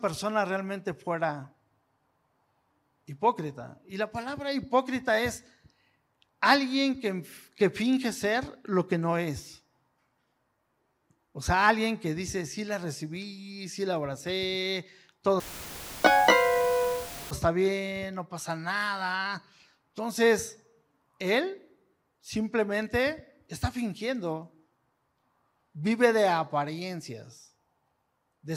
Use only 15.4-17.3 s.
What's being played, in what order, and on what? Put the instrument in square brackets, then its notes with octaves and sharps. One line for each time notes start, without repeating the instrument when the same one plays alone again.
[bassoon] C#4 [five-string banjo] F#5 G#5
[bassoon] B4 [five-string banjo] C5 F5 B5